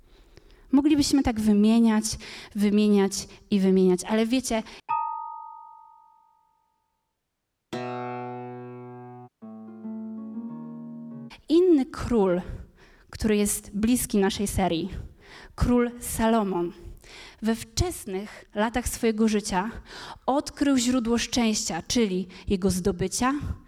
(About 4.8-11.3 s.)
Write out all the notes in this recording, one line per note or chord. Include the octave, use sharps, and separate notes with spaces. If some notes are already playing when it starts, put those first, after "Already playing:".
A5 A#5 D#6
B2 E5
A2
F4
A3
C#4
A#3
D#3
A#4
C#3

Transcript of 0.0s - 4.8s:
Moglibyśmy tak wymieniać, wymieniać i wymieniać, ale wiecie,